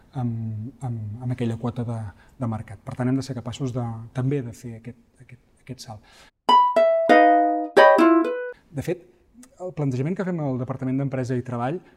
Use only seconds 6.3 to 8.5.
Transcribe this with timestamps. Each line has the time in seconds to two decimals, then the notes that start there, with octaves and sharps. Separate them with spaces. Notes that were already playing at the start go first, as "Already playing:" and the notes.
6.49 B5
6.76 E5
7.09 D#4 B4 D#5 F5
7.77 G4 C#5 D#5 B5
7.98 E4 F4
8.24 B4